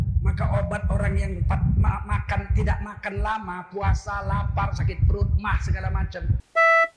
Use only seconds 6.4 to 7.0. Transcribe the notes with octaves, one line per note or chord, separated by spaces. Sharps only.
E5